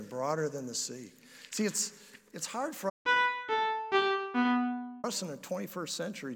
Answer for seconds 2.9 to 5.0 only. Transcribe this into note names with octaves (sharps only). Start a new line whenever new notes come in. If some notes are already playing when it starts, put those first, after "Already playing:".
B4
A4
G4
B3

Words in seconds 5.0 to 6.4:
us in the 21st century